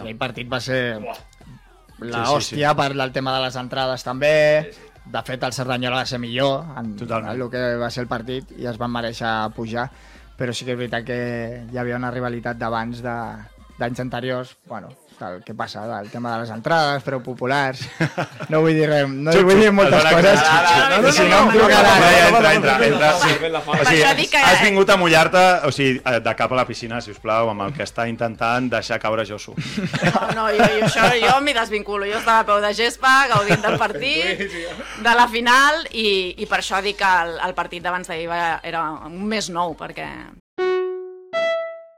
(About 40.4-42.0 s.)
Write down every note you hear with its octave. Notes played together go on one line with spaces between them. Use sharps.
F#4
E5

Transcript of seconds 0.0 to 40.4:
aquell partit va ser Sí, la sí, hòstia per el tema de les entrades també de fet, el Cerdanyola va ser millor en, en el que va ser el partit i es van mereixer pujar, però sí que és veritat que hi havia una rivalitat d'abans de- d'anys anteriors, bueno, el que passa, el tema de les entrades, preu populars, no vull dir res, no vull dir moltes coses, que- no, no, si no em trucaran. Entra, entra, entra. O sigui, has vingut a mullar-te, o sigui, eh, de cap a la piscina, si us plau, amb el que està intentant deixar caure Josu. No, no, jo, jo, això, jo m'hi desvinculo. Jo estava a peu de gespa, gaudint del partit, de la final, i, i per això dic que el, el partit d'abans d'ahir era un més nou, perquè